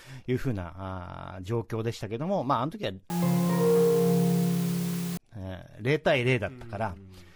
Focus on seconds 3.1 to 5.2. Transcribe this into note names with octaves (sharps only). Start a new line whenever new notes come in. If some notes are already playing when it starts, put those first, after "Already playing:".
Already playing: F3 G#5
C#3 C5
C#3 A#4
F3 G#4